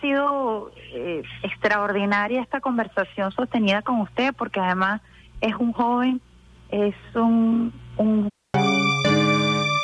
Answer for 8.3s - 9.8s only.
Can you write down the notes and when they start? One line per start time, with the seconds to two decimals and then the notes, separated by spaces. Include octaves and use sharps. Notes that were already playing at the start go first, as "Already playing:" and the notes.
8.54 C#3 G3 F#5 D6
9.05 G#2 D3 G#3 D5